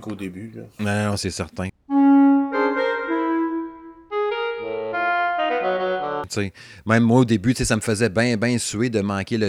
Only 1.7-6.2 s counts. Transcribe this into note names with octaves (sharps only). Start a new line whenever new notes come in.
C#4
C#4 D4 G#4 A#4 C5 C6
A#4 C5
E4
G#4
A#4
A2
F4
D#4
B3
F#3
F#3
D3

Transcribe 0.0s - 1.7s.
qu'au début. Là. Non, non, c'est certain.